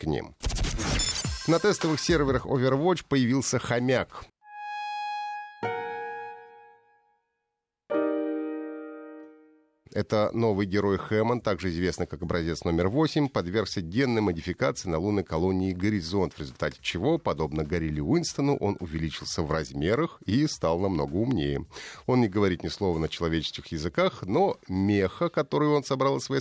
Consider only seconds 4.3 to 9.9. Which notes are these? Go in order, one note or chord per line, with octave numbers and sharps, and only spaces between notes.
G#5
A#4 F#5 G#5
D#4 G4 A#4 D5